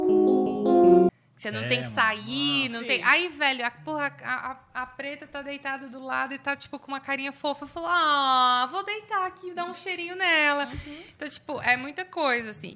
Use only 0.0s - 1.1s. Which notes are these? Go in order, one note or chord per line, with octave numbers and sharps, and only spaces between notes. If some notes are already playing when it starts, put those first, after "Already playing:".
Already playing: D#4 F#4
G#3
C4
G#3
C4 F4
F#3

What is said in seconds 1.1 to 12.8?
você não É, tem que mano. sair, não Sim. tem. Aí, velho, a, porra, a, a- a preta tá deitada do lado e tá, tipo, com uma carinha fofa. Eu falo, ah, vou deitar aqui e dar um cheirinho nela. Então, tipo, é muita coisa, assim.